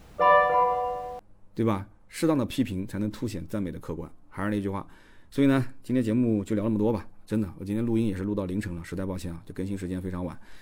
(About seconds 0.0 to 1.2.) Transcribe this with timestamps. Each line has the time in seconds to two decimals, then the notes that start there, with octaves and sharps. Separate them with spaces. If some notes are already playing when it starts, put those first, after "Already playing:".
0.19 B4 D5 F#5 B5
0.50 B4 F#5 B5